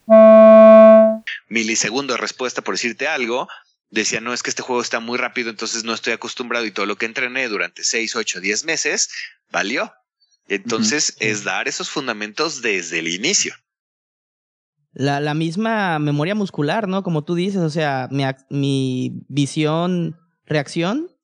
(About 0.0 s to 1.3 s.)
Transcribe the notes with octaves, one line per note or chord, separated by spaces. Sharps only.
A3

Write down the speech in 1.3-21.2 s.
milisegundo de respuesta, por decirte algo, decían, no, es que este juego está muy rápido, entonces no estoy acostumbrado y todo lo que entrené durante seis, ocho, diez meses valió. Entonces, es dar esos fundamentos desde el inicio. La, la misma memoria muscular, ¿no? Como tú dices, o sea, mi, mi visión, reacción.